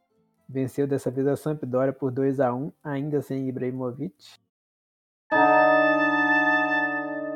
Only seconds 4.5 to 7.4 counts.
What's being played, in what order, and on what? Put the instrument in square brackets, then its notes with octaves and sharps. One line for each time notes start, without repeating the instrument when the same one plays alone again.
[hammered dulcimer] D3 D#4 [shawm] A5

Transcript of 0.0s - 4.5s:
Venceu dessa vez a Sampdoria por 2 a 1 ainda sem Ibrahimovic,